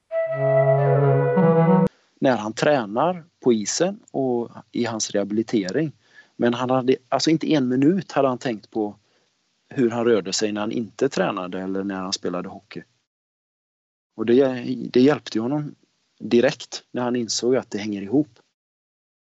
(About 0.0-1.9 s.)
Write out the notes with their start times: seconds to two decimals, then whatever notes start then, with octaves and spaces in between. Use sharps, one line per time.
0.11 E5
0.29 C#3 E5
0.66 E5
0.76 D5
0.85 B4
0.95 A4
1.04 C#5
1.07 B4
1.36 F#3
1.41 E3
1.54 E3
1.66 F#3